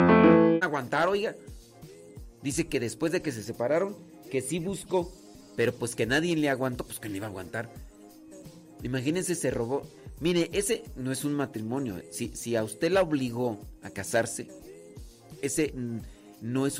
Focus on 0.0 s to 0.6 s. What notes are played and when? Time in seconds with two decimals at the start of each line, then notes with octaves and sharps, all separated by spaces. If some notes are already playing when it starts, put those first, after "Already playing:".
Already playing: F2
0.09 A3
0.23 E3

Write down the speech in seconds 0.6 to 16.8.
a aguantar, oiga? Dice que después de que se separaron, que sí buscó, pero pues que nadie le aguantó, pues que le iba a aguantar. Imagínense, se robó. Mire, ese no es un matrimonio. Si, si a usted la obligó a casarse, ese no es